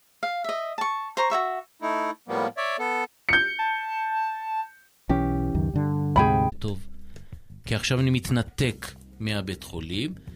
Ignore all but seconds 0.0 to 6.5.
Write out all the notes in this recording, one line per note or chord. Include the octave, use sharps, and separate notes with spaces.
F5
D#5 E5
A5 C#6
C5 A#5 C#6
F#4 C#5 E5 C#6
A3 D#4 E4
A2 F3 G3 A#3 B3
C#5 D5 E5
B3 A4
G6 C#7
A5
B1 E3 C#4 G4
C#2 F#2 D#3
G2 D3
D2 G#2 C3 G#4 G5 B5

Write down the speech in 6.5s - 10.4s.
טוב. כי עכשיו אני מתנתק מהבית חולים,